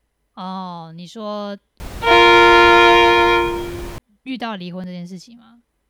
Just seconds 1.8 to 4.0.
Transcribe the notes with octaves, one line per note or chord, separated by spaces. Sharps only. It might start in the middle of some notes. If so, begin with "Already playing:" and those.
F4 A#4